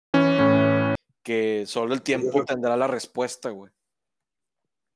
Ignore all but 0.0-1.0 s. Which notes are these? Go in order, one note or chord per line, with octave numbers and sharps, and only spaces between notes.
E3 C#4
A2 C#4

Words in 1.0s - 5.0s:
que solo el tiempo tendrá la respuesta, güey.